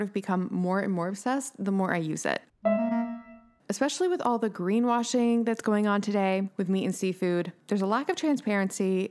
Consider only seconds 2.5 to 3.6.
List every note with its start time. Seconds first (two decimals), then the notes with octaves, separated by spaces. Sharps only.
2.65 G#3 E5
2.78 A#3
2.91 A#3